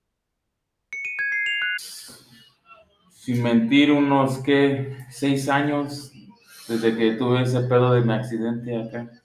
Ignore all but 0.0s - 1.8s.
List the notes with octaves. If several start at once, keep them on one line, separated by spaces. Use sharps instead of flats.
C#7
D#7
G#6
C7
F7
F#6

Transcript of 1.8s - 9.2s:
Sin mentir, unos que seis años desde que tuve ese pedo de mi accidente acá.